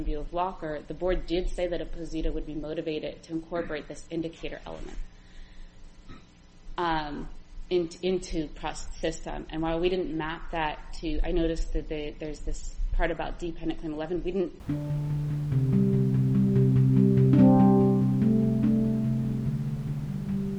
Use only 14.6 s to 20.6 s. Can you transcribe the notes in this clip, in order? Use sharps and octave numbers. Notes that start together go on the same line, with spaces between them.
D3 D4
D3
D3
D3
C3
G3
C3
C3
G3
C3
C3
G3
C3
D4
G3 C4
G3
C3
C3
A3
C3
A3 D4
C3
C3
G3
D3
D3
D3
G3
G3